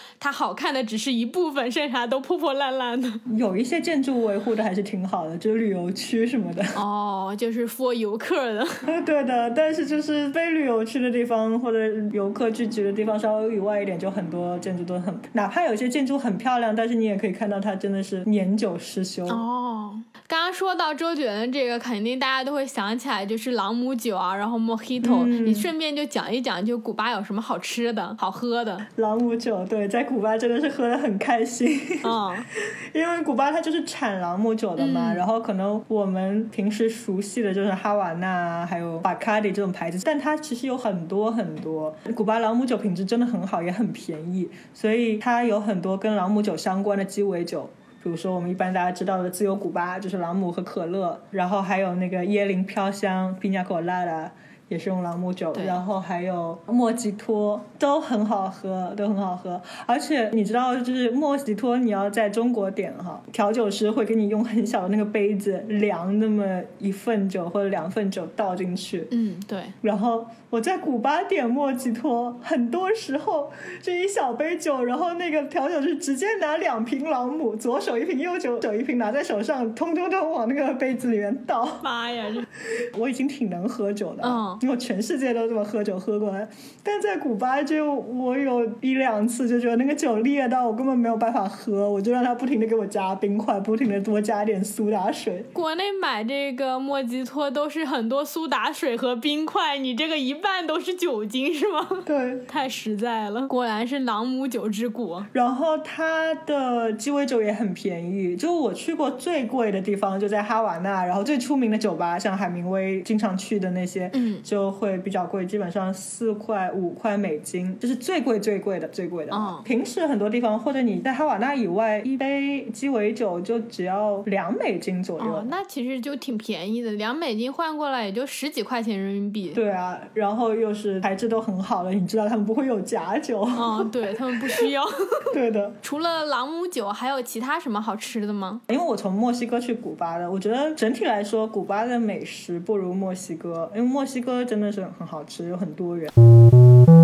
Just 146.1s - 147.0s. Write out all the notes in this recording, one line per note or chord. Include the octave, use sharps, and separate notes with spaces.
A#2
B2
E3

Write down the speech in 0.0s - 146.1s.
它好看的只是一部分，剩下都破破烂烂的？有一些建筑维护的还是挺好的，就是旅游区什么的。哦，就是 for 游客的。对的，但是就是非旅游区的地方或者游客聚集的地方稍微以外一点，就很多建筑都很，哪怕它有些建筑很漂亮，但是你也可以看到它真的是年久失修。哦，刚刚说到周杰伦这个，肯定大家都会想起来，就是朗姆酒啊，然后 Mojito、嗯你顺便就讲一讲，就古巴有什么好吃的好喝的。朗姆酒，对，在古巴真的是喝的很开心。嗯，因为古巴它就是产朗姆酒的嘛，嗯然后可能我们平时熟悉的就是哈瓦那啊，还有巴卡迪这种牌子，但它其实有很多很多。古巴朗姆酒品质真的很好，也很便宜，所以它有很多跟朗姆酒相关的鸡尾酒。比如说，我们一般大家知道的自由古巴就是朗姆和可乐，然后还有那个椰林飘香、比亚口拉达，也是用朗姆酒，对然后还有莫吉托，都很好喝，都很好喝。而且你知道，就是莫吉托，你要在中国点哈，调酒师会给你用很小的那个杯子量那么一份酒或者两份酒倒进去。嗯，对，然后我在古巴点莫吉托，很多时候这一小杯酒，然后那个调酒师直接拿两瓶朗姆，左手一瓶，右手手一瓶，拿在手上，通通通往那个杯子里面倒。妈呀，我已经挺能喝酒的，嗯我全世界都这么喝酒喝过来，但在古巴就我有一两次就觉得那个酒烈到我根本没有办法喝，我就让他不停的给我加冰块，不停的多加点苏打水。国内买这个莫吉托都是很多苏打水和冰块，你这个一半都是酒精是吗？对， 太实在了，果然是朗姆酒之国。然后它的鸡尾酒也很便宜，就我去过最贵的地方就在哈瓦那，然后最出名的酒吧，像海明威经常去的那些，嗯就会比较贵，基本上四块五块美金，这是最贵最贵的最贵的。嗯平时很多地方或者你在哈瓦那以外，一杯鸡尾酒就只要两美金左右。哦，那其实就挺便宜的，两美金换过来也就十几块钱人民币。对啊，然后又是材质都很好的，你知道他们不会有假酒。嗯，对他们不需要。对的，除了朗姆酒，还有其他什么好吃的吗？因为我从墨西哥去古巴的，我觉得整体来说，古巴的美食不如墨西哥，因为墨西哥真的是很好吃，有很多人。